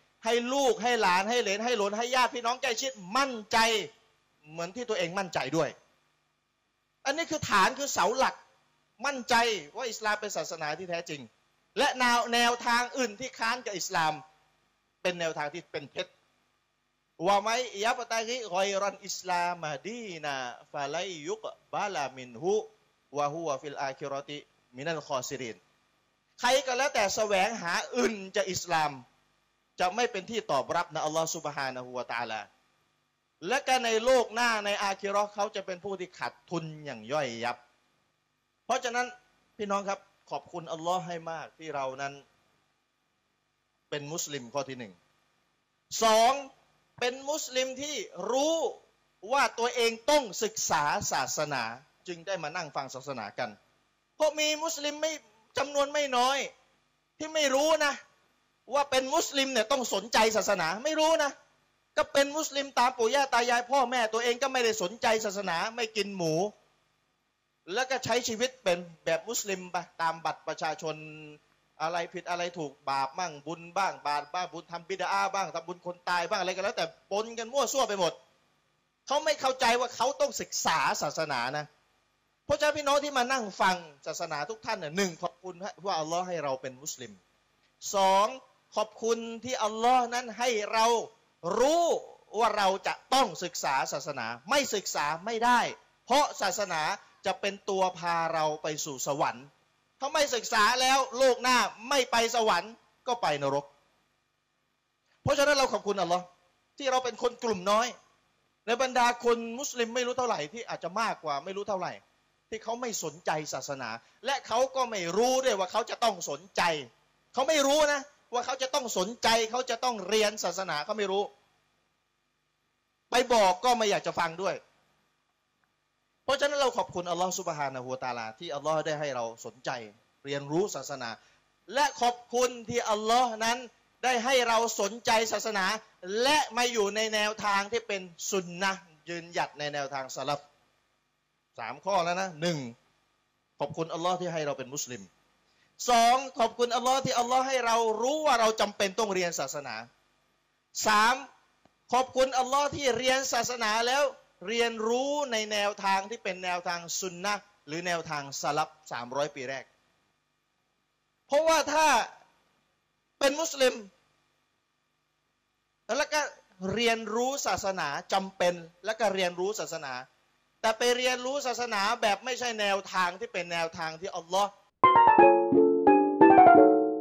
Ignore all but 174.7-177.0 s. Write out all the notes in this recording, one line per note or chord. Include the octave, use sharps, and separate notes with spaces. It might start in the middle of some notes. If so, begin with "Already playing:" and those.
F#4 B4 C6
A#5
A5
F4 A4 C#5 G#5
C#4 F4 A4
D4 G4 C5 G#5
E4 G4 B4 A5
G5
F#5
F5
D#4 F#4 A4 C#5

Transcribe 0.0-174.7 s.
ให้ลูกให้หลานให้เหลนให้หลนให้ญาติพี่น้องใกล้ชิดมั่นใจเหมือนที่ตัวเองมั่นใจด้วยอันนี้คือฐานคือเสาหลักมั่นใจว่าอิสลามเป็นศาสนาที่แท้จริงและแนวแนวทางอื่นที่ค้านกับอิสลามเป็นแนวทางที่เป็นเท็จ ومن يبتغ غير الإسلام دينا فلن يقبل منه وهو في الآخرة من الخاسرين ใครก็แล้วแต่แสวงหาอื่นจากอิสลามจะไม่เป็นที่ตอบรับนะอัลลอฮฺสุบฮานะฮูวาตาลาและก็ในโลกหน้าในอาคิรอเขาจะเป็นผู้ที่ขาดทุนอย่างย่อยยับเพราะฉะนั้นพี่น้องครับขอบคุณอัลลอฮ์ให้มากที่เรานั้นเป็นมุสลิมข้อที่หนึ่งสองเป็นมุสลิมที่รู้ว่าตัวเองต้องศึกษาศาสนาจึงได้มานั่งฟังศาสนากันเพราะมีมุสลิมไม่จำนวนไม่น้อยที่ไม่รู้นะว่าเป็นมุสลิมเนี่ยต้องสนใจศาสนาไม่รู้นะก็เป็นมุสลิมตามปู่ย่าตายายพ่อแม่ตัวเองก็ไม่ได้สนใจศาสนาไม่กินหมูแล้วก็ใช้ชีวิตเป็นแบบมุสลิมไปตามบัตรประชาชนอะไรผิดอะไรถูกบาปบ้างบุญบ้างบาปบ้างบุญทำบิดาบ้างทำบุญคนตายบ้างอะไรก็แล้วแต่ปนกันมั่วซั่วไปหมดเขาไม่เข้าใจว่าเขาต้องศึกษาศาสนานะพราะฉะนั้นพี่น้องที่มานั่งฟังศาสนาทุกท่านเนี่ยหนึ่งขอบคุณว่าอัลลอฮ์ให้เราเป็นมุสลิมสองขอบคุณที่อัลลอฮ์นั้นให้เรารู้ว่าเราจะต้องศึกษาศาสนาไม่ศึกษาไม่ได้เพราะศาสนาจะเป็นตัวพาเราไปสู่สวรรค์ถ้าไม่ศึกษาแล้วโลกหน้าไม่ไปสวรรค์ก็ไปนรกเพราะฉะนั้นเราขอบคุณอัลลอฮ์ที่เราเป็นคนกลุ่มน้อยในบรรดาคนมุสลิมไม่รู้เท่าไหร่ที่อาจจะมากกว่าไม่รู้เท่าไหร่ที่เขาไม่สนใจศาสนาและเขาก็ไม่รู้ด้วยว่าเขาจะต้องสนใจเขาไม่รู้นะว่าเขาจะต้องสนใจเขาจะต้องเรียนศาสนาเขาไม่รู้ไปบอกก็ไม่อยากจะฟังด้วยเพราะฉะนั้นเราขอบคุณอัลลอฮฺสุบฮานะฮูตาลา ที่อัลลอฮ์ได้ให้เราสนใจเรียนรู้ศาสนาและขอบคุณที่อัลลอฮ์นั้นได้ให้เราสนใจศาสนาและมาอยู่ในแนวทางที่เป็นสุนนะยืนหยัดในแนวทางสลับสามข้อแล้วนะหนึ่งขอบคุณอัลลอฮ์ที่ให้เราเป็นมุสลิมสองขอบคุณอัลลอฮ์ที่อัลลอฮ์ให้เรารู้ว่าเราจำเป็นต้องเรียนศาสนาสามขอบคุณอัลลอฮ์ที่เรียนศาสนาแล้วเรียนรู้ในแนวทางที่เป็นแนวทางสุนนะหรือแนวทางสลับสามร้อยปีแรกเพราะว่าถ้าเป็นมุสลิมแล้วก็เรียนรู้ศาสนาจำเป็นแล้วก็เรียนรู้ศาสนาแต่ไปเรียนรู้ศาสนาแบบไม่ใช่แนวทางที่เป็นแนวทางที่อัลลอฮ์